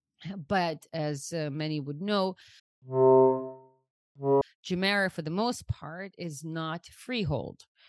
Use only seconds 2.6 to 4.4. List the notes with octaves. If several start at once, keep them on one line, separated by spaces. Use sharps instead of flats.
C3
C#3